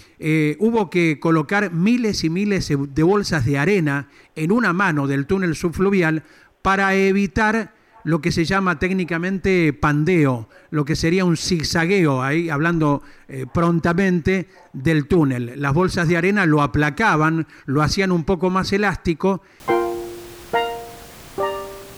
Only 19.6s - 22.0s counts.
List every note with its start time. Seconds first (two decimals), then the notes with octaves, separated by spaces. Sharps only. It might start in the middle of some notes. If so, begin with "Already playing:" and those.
19.68 F4 A#4 G5 C6
20.53 A#4 F5 A#5
21.38 G4 D5 A#5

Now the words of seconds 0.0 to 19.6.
eh, hubo que colocar miles y miles de bolsas de arena en una mano del túnel subfluvial para evitar lo que se llama técnicamente pandeo, lo que sería un zigzagueo, ahí hablando eh, prontamente del túnel. Las bolsas de arena lo aplacaban, lo hacían un poco más elástico